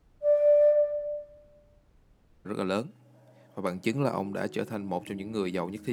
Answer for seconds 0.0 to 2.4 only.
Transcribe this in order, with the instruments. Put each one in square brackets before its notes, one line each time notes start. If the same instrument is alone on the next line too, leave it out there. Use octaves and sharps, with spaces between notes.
[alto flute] D5